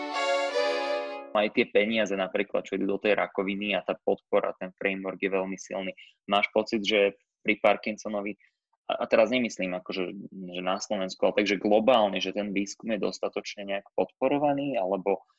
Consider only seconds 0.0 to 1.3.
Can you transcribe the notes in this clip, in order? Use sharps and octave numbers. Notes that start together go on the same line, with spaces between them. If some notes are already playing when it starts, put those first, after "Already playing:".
Already playing: D4 F#4 A4
C#5 F5
C#4 F4 G#4 B4 D5